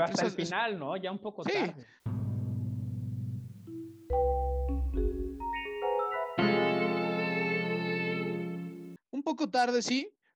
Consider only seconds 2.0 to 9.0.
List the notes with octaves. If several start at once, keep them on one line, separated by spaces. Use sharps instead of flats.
G#2 B2 F3 G3
E4
C2 B4 G5
C#4
G1 C#4 F#4 G#4
A#5
A#6 C#7 D#7 F7
G#4
G#4 B4 C5 F#5 G#5 A#5
E6
E5 B5 F#6 B6 F7
C3 F3 G#3 C#4 F4 A4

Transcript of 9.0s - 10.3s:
Un poco tarde, sí,